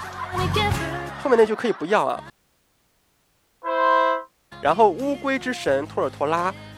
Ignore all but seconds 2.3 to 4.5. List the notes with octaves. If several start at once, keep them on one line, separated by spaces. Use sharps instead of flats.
E4 C5